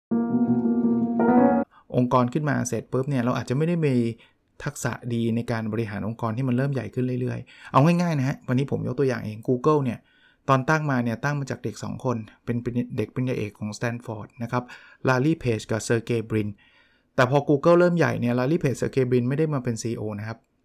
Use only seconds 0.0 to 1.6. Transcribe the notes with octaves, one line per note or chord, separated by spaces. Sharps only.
A#3
B2
B2
A#3
A#3
A#3
A#3 A#4
B3
B2 C#4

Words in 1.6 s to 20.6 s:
องค์กรขึ้นมาเสร็จปุ๊บเนี่ยเราอาจจะไม่ได้มี ทักษะดีในการบริหารองค์กรที่มันเริ่มใหญ่ขึ้นเรื่อยๆ เอาง่ายๆนะฮะ วันนี้ผมยกตัวอย่างเอง Google เนี่ย ตอนตั้งมาเนี่ย ตั้งมาจากเด็ก 2 คน เป็น เด็กปริญญาเอกของ Stanford นะครับ แลร์รีเพจกับเซอร์เกย์บริน แต่พอ Google เริ่มใหญ่เนี่ยแลร์รีเพจเซอร์เกย์บรินไม่ได้มาเป็น CEO นะครับ